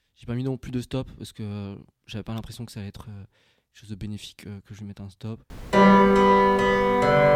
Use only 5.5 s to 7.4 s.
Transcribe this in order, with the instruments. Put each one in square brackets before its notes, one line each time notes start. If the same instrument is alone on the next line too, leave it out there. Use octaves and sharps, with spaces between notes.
[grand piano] G3 [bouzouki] B3
[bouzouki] B3
B3
D3